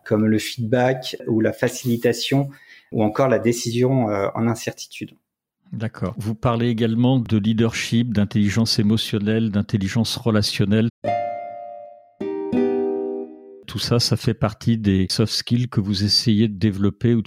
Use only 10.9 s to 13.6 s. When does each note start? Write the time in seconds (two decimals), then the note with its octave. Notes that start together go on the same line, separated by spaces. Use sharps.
11.04 D5 D#5 F5
12.20 D#4 G4
12.52 B3 D#4 G4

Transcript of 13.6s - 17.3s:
Tout ça, ça fait partie des soft skills que vous essayez de développer ou de